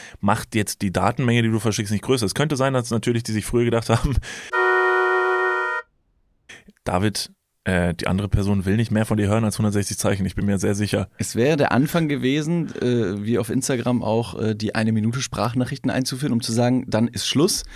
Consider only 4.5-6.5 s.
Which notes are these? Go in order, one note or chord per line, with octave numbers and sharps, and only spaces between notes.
F#4 A#4 B4 D#5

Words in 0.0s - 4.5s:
macht jetzt die Datenmenge, die du verschickst, nicht größer. Es könnte sein, dass natürlich die sich früher gedacht haben,